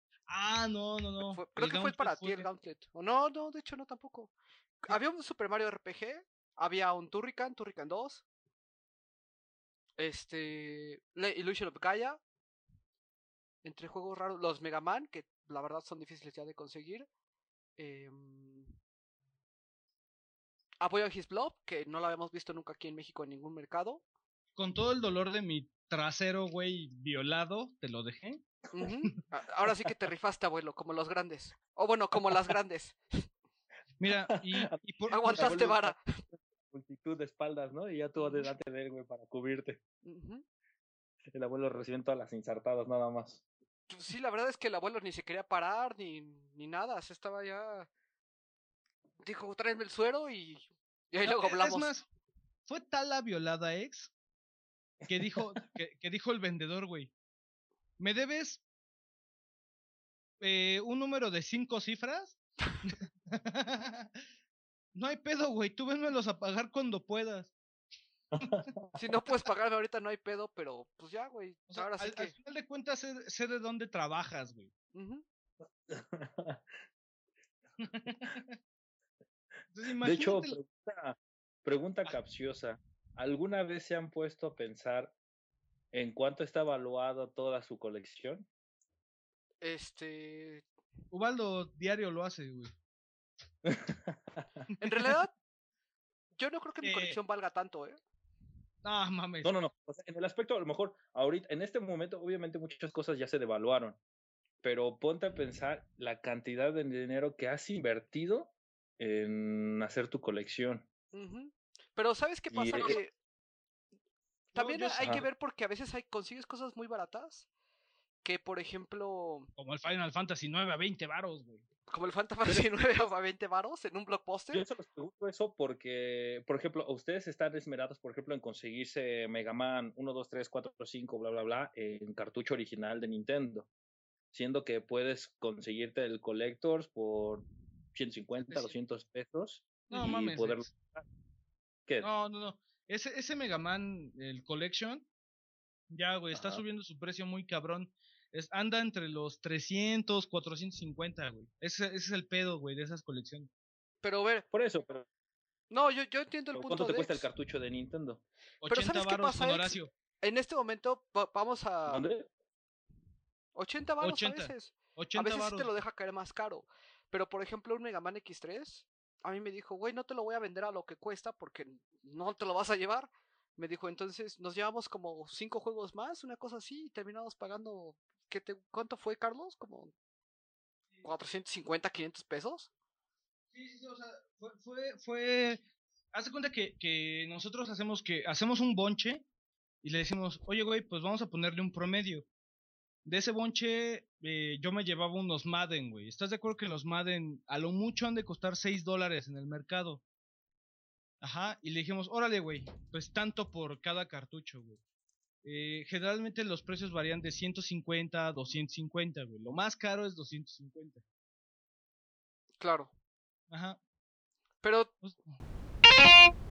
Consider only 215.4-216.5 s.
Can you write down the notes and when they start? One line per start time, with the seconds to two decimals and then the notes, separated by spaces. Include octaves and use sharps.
215.85 A#4
215.92 C5
215.98 C#4
216.05 F4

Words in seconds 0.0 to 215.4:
Ah, no, no, no. Fue- creo El que fue para ti el Gauntlet. O no, no, de hecho no tampoco. Había un Super Mario RPG, había un Turrican, Turrican 2. Este. Le- Illusion of Gaia. Entre juegos raros, los Mega Man, que la verdad son difíciles ya de conseguir. em, A His Blob, que no lo habíamos visto nunca aquí en México en ningún mercado. Con todo el dolor de mi trasero, güey, violado, te lo dejé. Ahora sí que te rifaste, abuelo, como los grandes. O bueno, como las grandes. Mira, y, y por, por- Aguantaste vara. Multitud de espaldas, ¿no? Y ya tú delante de él, güey, para cubrirte. El abuelo recibiendo todas las insertadas, nada más. Pues sí, la verdad es que el abuelo ni se quería parar ni, ni nada, se estaba ya. Dijo, tráeme el suero y, y ahí No, luego e- hablamos. Es más, fue tal la violada ex que dijo, que, que dijo el vendedor, güey. ¿Me debes eh, un número de cinco cifras? no hay pedo, güey. Tú vénmelos a pagar cuando puedas. Si no puedes pagarme ahorita no hay pedo, pero pues ya, güey. O sea, Ahora sí al, que. al final de cuentas sé, sé de dónde trabajas, güey. Entonces, De hecho, pregunta, pregunta capciosa. ¿Alguna vez se han puesto a pensar en cuánto está evaluado toda su colección? Este. Ubaldo diario lo hace, güey. En realidad, yo no creo que mi Eh. colección valga tanto, ¿eh? Ah, mames. No, no, no. O sea, en el aspecto, a lo mejor, ahorita, en este momento, obviamente muchas cosas ya se devaluaron. Pero ponte a pensar la cantidad de dinero que has invertido en hacer tu colección. Pero ¿sabes qué pasa? Que también hay que ver porque a veces hay, consigues cosas muy baratas. Que por ejemplo, Como el Final Fantasy 9 a 20 varos, güey. Como el Final Fantasy 9 a 20 varos en un Yo blockbuster. se los pregunto eso porque, por ejemplo, ustedes están esmerados, por ejemplo, en conseguirse Mega Man 1, 2, 3, 4, 5, bla, bla, bla, en cartucho original de Nintendo. Siendo que puedes conseguirte el Collectors por 150, Sí. 200 pesos. No y mames. poderlo- ex. ¿Qué? No, no, no. Ese, ese Mega Man, el Collection, ya, güey, está Ajá. subiendo su precio muy cabrón. Es, anda entre los 300, 450, güey. Ese, ese es el pedo, güey, de esas colecciones. Pero a ver, Por eso, pero no, yo, yo entiendo el ¿cuánto punto te de cuesta el cartucho de Nintendo? 80 ¿sabes qué pasa, con Ex? Horacio. En este momento va- vamos a ¿Dónde? 80 varos 80. a veces. A 80 veces sí varos. te lo deja caer más caro. Pero por ejemplo, un Mega Man X3, a mí me dijo, güey, no te lo voy a vender a lo que cuesta porque no te lo vas a llevar. Me dijo, entonces nos llevamos como cinco juegos más, una cosa así, y terminamos pagando. ¿Qué te, ¿Cuánto fue, Carlos? Como 450, 500 pesos. Sí, sí, sí, o sea, fue, fue, fue, haz de cuenta que, que nosotros hacemos que, hacemos un bonche y le decimos, oye, güey, pues vamos a ponerle un promedio. De ese bonche, eh, yo me llevaba unos Madden, güey. ¿Estás de acuerdo que los Madden a lo mucho han de costar 6 dólares en el mercado? Ajá, y le dijimos, órale, güey, pues tanto por cada cartucho, güey. Eh, generalmente los precios varían de 150 a 250, güey. Lo más caro es 250. Claro. Ajá. Pero Pues,